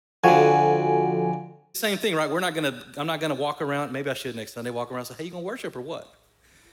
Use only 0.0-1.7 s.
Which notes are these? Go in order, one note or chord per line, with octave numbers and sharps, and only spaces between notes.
F2 D3 F3 F#4 G#5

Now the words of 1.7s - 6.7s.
same thing, right? We're not gonna, I'm not gonna walk around. Maybe I should next Sunday walk around and say, "Hey, you gonna worship or what?"